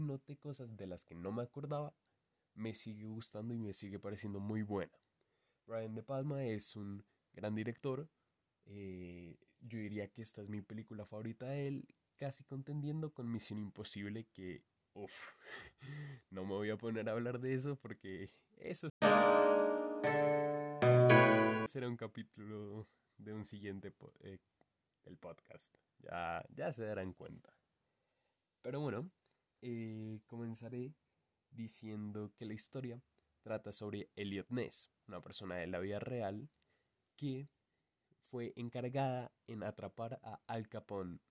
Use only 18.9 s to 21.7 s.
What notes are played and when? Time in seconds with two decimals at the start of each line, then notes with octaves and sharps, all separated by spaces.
19.02 G#3 A#3 D4 D#4
20.04 D3 A4
20.82 B2
21.09 A2 B4 C#5 G5